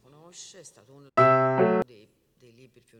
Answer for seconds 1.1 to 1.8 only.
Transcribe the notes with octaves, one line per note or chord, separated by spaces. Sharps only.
C3 E5 E6
F#3 A3